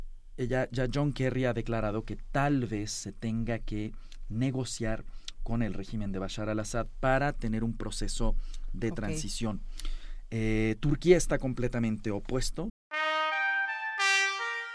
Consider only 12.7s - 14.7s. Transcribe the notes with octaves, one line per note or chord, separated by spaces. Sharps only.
D#4
G5
A5
G4
A#4